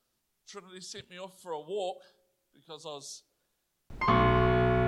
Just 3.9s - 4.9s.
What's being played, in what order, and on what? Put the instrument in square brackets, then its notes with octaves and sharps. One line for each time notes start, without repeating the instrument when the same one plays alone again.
[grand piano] C6
B1 C#6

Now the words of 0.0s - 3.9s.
Trinity sent me off for a walk because I was,